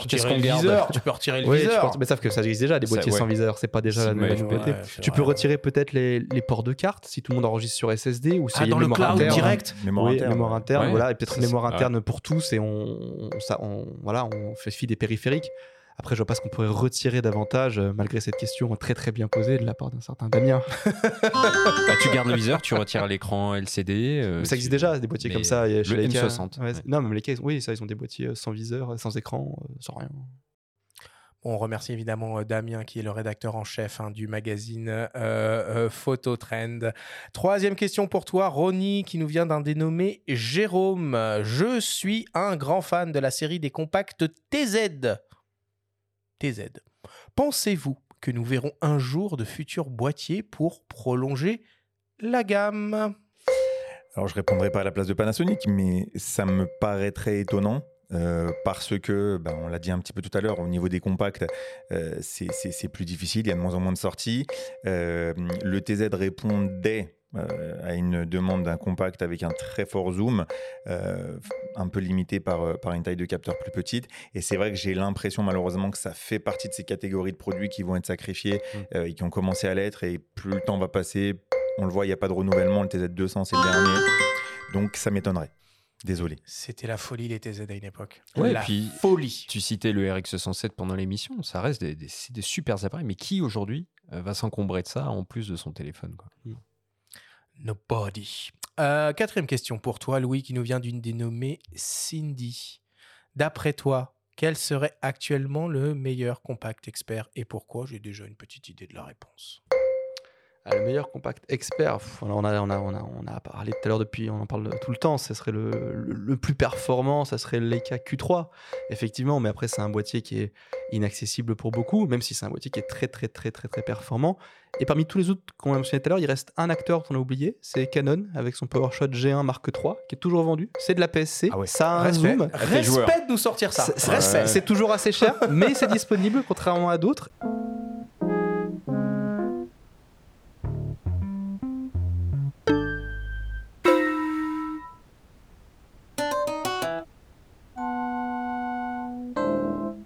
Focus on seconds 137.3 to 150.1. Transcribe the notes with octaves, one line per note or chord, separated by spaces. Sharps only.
A3 B3 F5
F3 G3 D#4 G#4
C#3 G#3 C4
B3 F4
D1
F2
G3
C4
F2
C#3
G#1 D4 A4 G6
D#4 F4 C5 B5 E6 A#6
D4
C5
D#4
F#4
E3
B3 F#5 A5 C6
D#1 G#3 D4 E4 C5 E5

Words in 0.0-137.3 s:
retirer le viseur, tu peux retirer le Ouais, tu viseur. peux- mais sauf que ça existe déjà des Ça, boîtiers ouais. sans viseur, c'est pas déjà la. Ouais, c'est Tu peux vrai. retirer peut-être les, les ports de carte si tout le monde enregistre sur SSD ou s'il Ah, y a dans une le mémoire cloud interne. direct Mémoire oui, interne. mémoire interne, Ouais. voilà, et peut-être une mémoire interne pour tous, et on, on- ça, on- voilà, on fait fi des périphériques. Après, je vois pas ce qu'on pourrait retirer davantage, euh, malgré cette question très très bien posée de la part d'un certain Damien. Bah, tu gardes le viseur, tu retires l'écran LCD. euh, ça existe tu- déjà, des boîtiers mais comme ça. chez le Leica. M60, Ouais, ouais. c'est- Non, même les cases, oui, ça, ils ont des boîtiers euh, sans viseur, sans écran, sans rien. On remercie évidemment Damien qui est le rédacteur en chef hein, du magazine euh, euh, Photo Trend. Troisième question pour toi, Ronnie, qui nous vient d'un dénommé Jérôme. Je suis un grand fan de la série des compacts TZ. TZ. Pensez-vous que nous verrons un jour de futurs boîtiers pour prolonger la gamme? Alors, je répondrai pas à la place de Panasonic, mais ça me paraîtrait étonnant. euh, parce que, ben, on l'a dit un petit peu tout à l'heure, au niveau des compacts, euh, c'est plus difficile, il y a de moins en moins de sorties. Euh, le TZ répondait euh, à une demande d'un compact avec un très fort zoom, euh, un peu limité par, euh, par une taille de capteur plus petite. Et c'est vrai que j'ai l'impression malheureusement que ça fait partie de ces catégories de produits qui vont être sacrifiés Mm. euh, et qui ont commencé à l'être. Et plus le temps va passer, on le voit, il n'y a pas de renouvellement. Le TZ200, c'est le dernier. Donc ça m'étonnerait. Désolé. C'était la folie les TZ à une époque. Ouais, la puis- folie. Tu citais le RX107 pendant l'émission, ça reste des, des, des super appareils, mais qui aujourd'hui va s'encombrer de ça en plus de son téléphone quoi? Nobody. Euh, quatrième question pour toi, Louis, qui nous vient d'une dénommée Cindy. D'après toi, quel serait actuellement le meilleur compact expert et pourquoi? J'ai déjà une petite idée de la réponse. Ah, le meilleur compact expert, on, a, on, a, on, a, on a parlé tout à l'heure depuis, on en parle tout le temps, ça serait le, le, plus performant, ça serait le Leica Q3, effectivement, mais après c'est un boîtier qui est inaccessible pour beaucoup, même si c'est un boîtier qui est très très très très très performant. Et parmi tous les autres qu'on a mentionné tout à l'heure, il reste un acteur qu'on a oublié, c'est Canon avec son PowerShot G1 Mark III, qui est toujours vendu, c'est de la PSC, Ah ouais. ça a un Respect, zoom, respect de nous sortir ça. c'est- c'est Respect. c'est toujours assez cher, mais c'est disponible contrairement à d'autres.